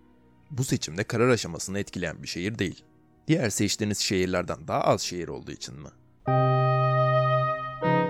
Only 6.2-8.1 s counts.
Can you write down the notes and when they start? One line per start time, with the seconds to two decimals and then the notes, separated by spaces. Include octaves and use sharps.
6.28 C3 D#5 G5
7.82 C#3 F3 D#4 B4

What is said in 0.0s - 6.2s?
bu seçimde karar aşamasını etkileyen bir şehir değil. Diğer seçtiğiniz şehirlerden daha az şehir olduğu için mi?